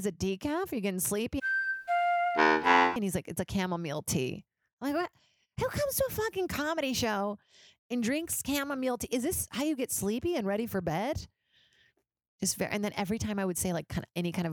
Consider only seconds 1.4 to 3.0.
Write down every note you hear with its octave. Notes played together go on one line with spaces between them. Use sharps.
G6
F5
D#2
F2 B5